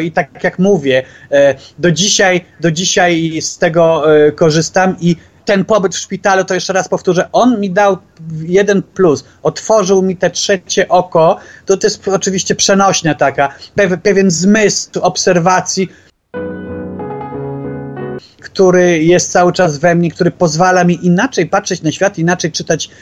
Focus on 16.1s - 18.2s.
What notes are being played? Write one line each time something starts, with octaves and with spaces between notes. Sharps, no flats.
F#2 D#3 G#3 B3 B4
F#2 D#3 G#3 B3
C#3 B3 G#4
G#4
G#4
C#3 B3
C#3 G#3 B3
C#3 G#3 B3 F#4